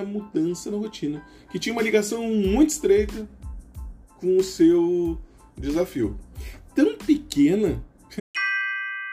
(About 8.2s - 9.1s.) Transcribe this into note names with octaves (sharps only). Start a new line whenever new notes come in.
D6 G6 B6 C7 D#7 F#7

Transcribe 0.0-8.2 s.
mudança na rotina, que tinha uma ligação muito estreita com o seu desafio. Tão pequena